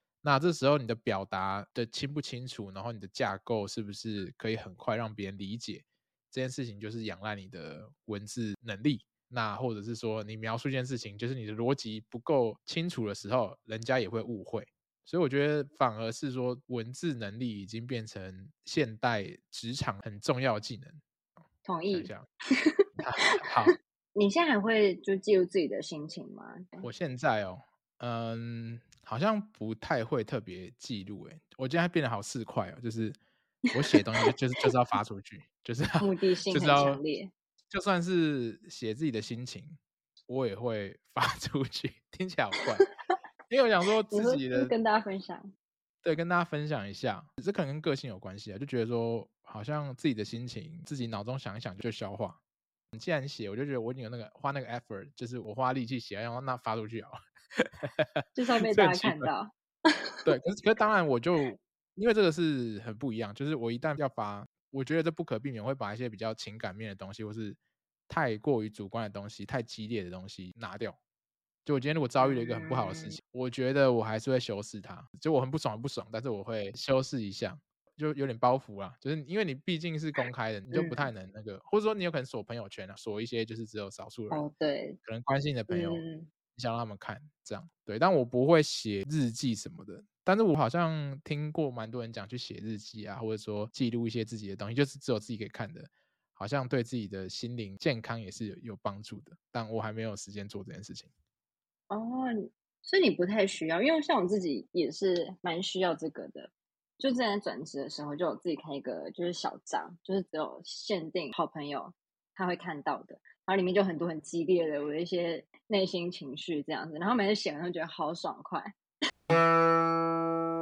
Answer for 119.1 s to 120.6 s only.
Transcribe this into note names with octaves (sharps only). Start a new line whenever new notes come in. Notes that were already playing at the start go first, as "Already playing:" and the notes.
E3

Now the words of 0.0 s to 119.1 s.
那这时候你的表达的清不清楚，然后你的架构是不是可以很快让别人理解这件事情，就是仰赖你的文字能力。那或者是说你描述一件事情，就是你的逻辑不够清楚的时候，人家也会误会。所以我觉得反而是说，文字能力已经变成现代职场很重要的技能。同意。这样好，你现在还会就记录自己的心情吗？我现在哦，嗯，好像不太会特别记录。哎，我今天变得好市侩哦，就是我写东西就是就是要发出去，就是目的性很强烈。就算是写自己的心情，我也会 发出去，听起来好怪。因为我想说自己的跟大家分享，对，跟大家分享一下，这可能跟个性有关系啊，就觉得说好像自己的心情，自己脑中想一想就消化。你既然写，我就觉得我已经有那个花那个 effort，就是我花力气写，然后那发出去啊，就是要被大家看到。对，可是可是当然我就因为这个是很不一样，就是我一旦要发，我觉得这不可避免会把一些比较情感面的东西，或是太过于主观的东西、太激烈的东西拿掉。就我今天如果遭遇了一个很不好的事情，嗯、我觉得我还是会修饰它。就我很不爽，很不爽，但是我会修饰一下，就有点包袱啦。就是因为你毕竟是公开的，你就不太能那个，嗯、或者说你有可能锁朋友圈啊，锁一些就是只有少数人哦，对，可能关心你的朋友，嗯、你想让他们看这样。对，但我不会写日记什么的。但是我好像听过蛮多人讲去写日记啊，或者说记录一些自己的东西，就是只有自己可以看的，好像对自己的心灵健康也是有有帮助的。但我还没有时间做这件事情。哦，所以你不太需要，因为像我自己也是蛮需要这个的。就之前转职的时候，就我自己开一个就是小账，就是只有限定好朋友他会看到的，然后里面就很多很激烈的我的一些内心情绪这样子，然后每次写完都觉得好爽快。